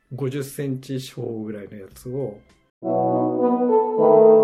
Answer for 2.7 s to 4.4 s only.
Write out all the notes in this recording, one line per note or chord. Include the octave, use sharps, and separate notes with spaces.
B2 F#3 B3 E4
D#4
B3
A4
D#3 A3 B4